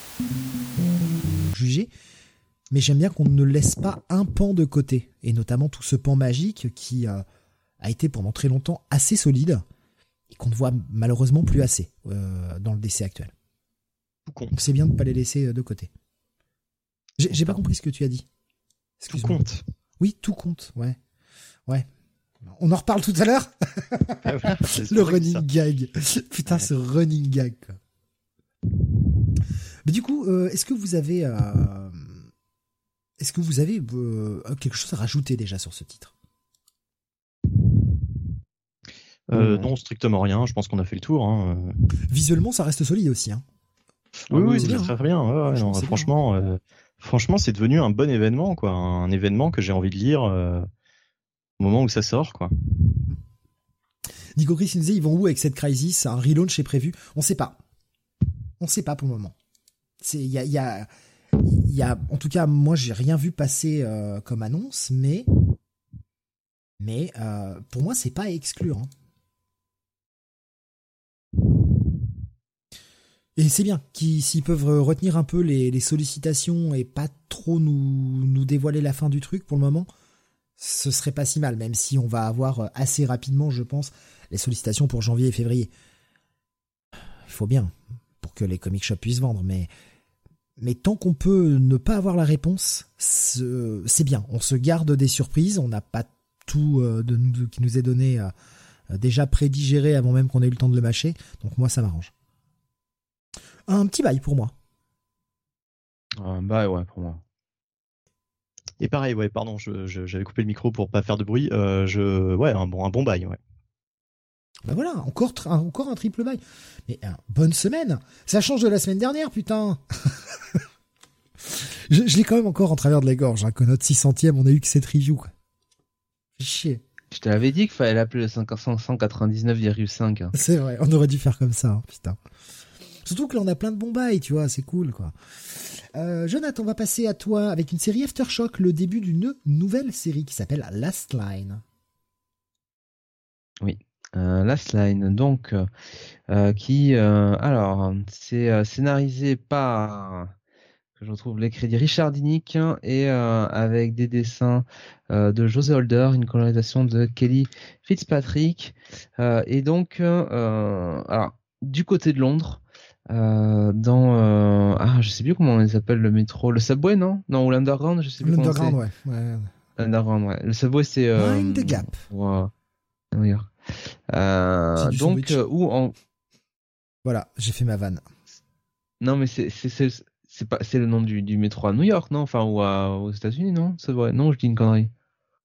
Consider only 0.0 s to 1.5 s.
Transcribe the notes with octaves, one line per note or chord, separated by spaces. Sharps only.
B3
C3 C4
B3
C3 F3
E3
F#2 D#3